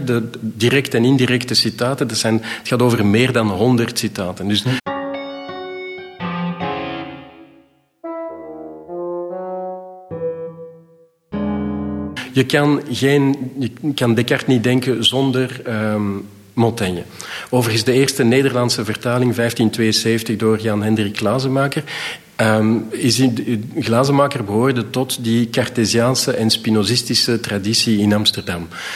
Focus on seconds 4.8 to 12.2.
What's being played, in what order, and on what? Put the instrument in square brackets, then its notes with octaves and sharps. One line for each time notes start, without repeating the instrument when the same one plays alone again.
[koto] C#4 G4 A#5
[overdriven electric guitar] F#5
[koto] F#4
G5
[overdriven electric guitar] F3 [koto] B3 C4 G4
[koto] C#3 C4 G#4 [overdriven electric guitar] E4 F#5
[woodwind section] E4
D#2
F3
F#3
[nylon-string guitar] E3
E2 D3 G#3 A#3 C#4 D4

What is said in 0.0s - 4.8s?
De directe en indirecte citaten, dat zijn, het gaat over meer dan honderd citaten. Dus